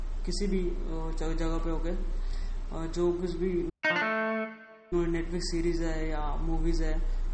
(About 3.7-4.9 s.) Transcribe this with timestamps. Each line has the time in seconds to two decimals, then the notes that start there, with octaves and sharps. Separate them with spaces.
3.85 D#4
3.90 F3
3.96 D4
4.01 A3